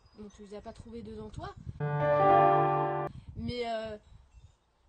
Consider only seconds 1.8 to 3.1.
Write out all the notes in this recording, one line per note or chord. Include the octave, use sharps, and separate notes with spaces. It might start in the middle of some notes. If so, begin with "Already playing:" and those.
Already playing: D3
D4
G4
F4